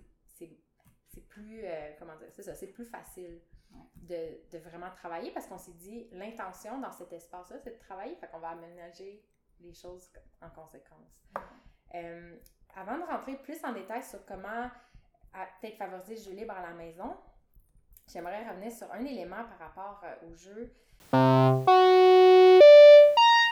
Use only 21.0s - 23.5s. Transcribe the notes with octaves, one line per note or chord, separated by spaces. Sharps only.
C3
F#4
D5
A#5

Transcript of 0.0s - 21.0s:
c'est, plus, euh, comment dire, c'est ça, c'est plus facile de, de vraiment travailler, parce qu'on s'est dit, l'intention dans cet espace-là, c'est de travailler, fait qu'on va aménager les choses en conséquence. Euh, avant de rentrer plus en détail sur comment peut-être favoriser le jeu libre à la maison, j'aimerais revenir sur un élément par rapport euh, au jeu